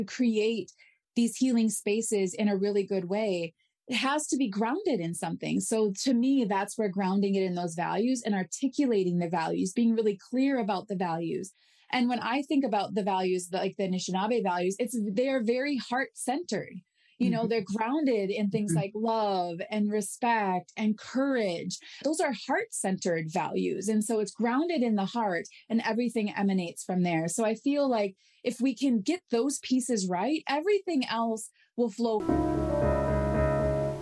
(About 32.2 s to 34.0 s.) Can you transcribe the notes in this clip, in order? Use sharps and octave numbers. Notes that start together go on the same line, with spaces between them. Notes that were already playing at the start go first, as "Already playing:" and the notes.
Already playing: E4 F#4
C#2 D#4 F4
C#2
D4
C#2
C#2
C#2
C#2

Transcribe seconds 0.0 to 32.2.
create these healing spaces in a really good way, it has to be grounded in something. So to me, that's where grounding it in those values and articulating the values, being really clear about the values, and when I think about the values, like the Anishinaabe values, it's they're very heart centered. You know, mm-hmm. they're grounded in things mm-hmm. like love and respect and courage. Those are heart centered values. And so it's grounded in the heart and everything emanates from there. So I feel like if we can get those pieces right, everything else will flow